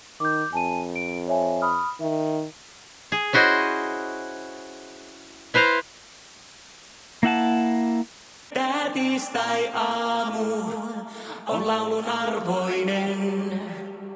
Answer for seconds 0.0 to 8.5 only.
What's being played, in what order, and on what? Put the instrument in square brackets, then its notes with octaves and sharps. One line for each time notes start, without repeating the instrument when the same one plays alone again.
[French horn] D#3 [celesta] D6 G6
[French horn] F2 [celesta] G#5 A5 D#7
[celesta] D7
C#5 E5 G#5
B5 D#6 F6
[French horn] D#3 [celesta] E5
[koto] G#4
C#4 E4 F#4 C5 D#5
E4 B4 C5 F5 A#5
[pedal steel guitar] A#3 E4 F#5 A5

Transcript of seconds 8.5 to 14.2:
Tää tiistai aamu on laulun arvoinen.